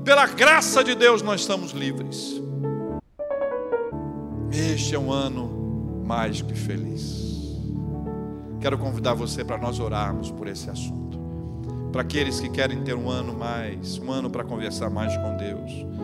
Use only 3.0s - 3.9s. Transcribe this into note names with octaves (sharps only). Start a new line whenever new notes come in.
D5
C#5
C#5
B4
A#4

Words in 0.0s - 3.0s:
Pela graça de Deus nós estamos livres.